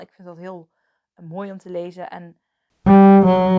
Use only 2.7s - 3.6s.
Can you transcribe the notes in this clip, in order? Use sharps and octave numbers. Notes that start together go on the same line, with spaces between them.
G3
F#3